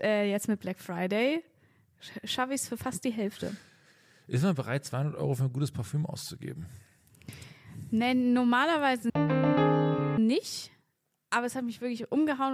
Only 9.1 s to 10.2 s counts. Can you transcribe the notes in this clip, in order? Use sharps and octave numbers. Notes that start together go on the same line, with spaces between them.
D#3 D4
C4
D4
D#3 G#4
D3